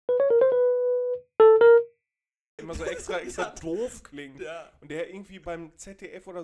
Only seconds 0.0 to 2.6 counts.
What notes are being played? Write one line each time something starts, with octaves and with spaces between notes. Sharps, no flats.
B4
C#5
A#4
C5
B4
A4
A#4